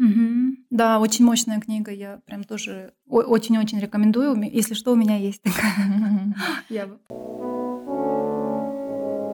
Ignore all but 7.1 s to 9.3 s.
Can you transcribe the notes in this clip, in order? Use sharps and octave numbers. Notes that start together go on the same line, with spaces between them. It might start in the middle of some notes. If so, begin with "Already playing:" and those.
Already playing: B1 B2 A3
B3
D2 D3 A3 C#4
C#4
A1 G#2 G#3